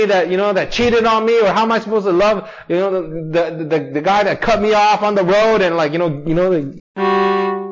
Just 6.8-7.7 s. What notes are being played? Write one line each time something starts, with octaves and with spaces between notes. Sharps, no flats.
G3 F#4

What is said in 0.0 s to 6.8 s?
that, you know, that cheated on me? Or how am I supposed to love, you know, the, the, the, the guy that cut me off on the road and like, you know, you know,